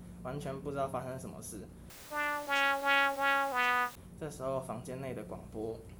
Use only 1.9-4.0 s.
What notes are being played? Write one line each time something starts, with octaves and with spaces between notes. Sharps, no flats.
D4
C#4
C#4
C#4
B3